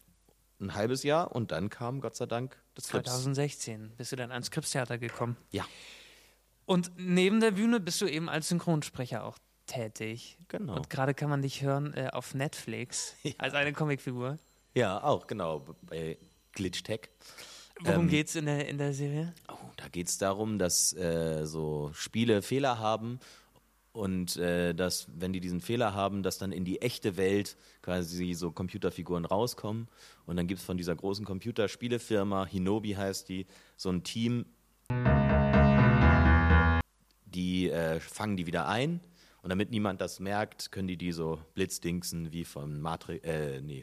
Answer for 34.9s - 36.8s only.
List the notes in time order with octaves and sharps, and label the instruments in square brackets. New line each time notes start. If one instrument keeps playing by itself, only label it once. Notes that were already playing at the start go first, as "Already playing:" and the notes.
Already playing: [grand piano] B2
C#2
C#2
C#2
B2
E2
E2
E2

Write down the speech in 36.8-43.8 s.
die äh, fangen die wieder ein. Und damit niemand das merkt, können die die so blitzdingsen wie von Matrix, äh, nee,